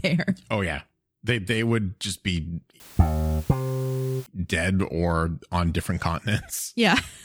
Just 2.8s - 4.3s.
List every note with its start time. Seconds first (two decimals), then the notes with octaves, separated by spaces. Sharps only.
2.99 D#2
3.50 C3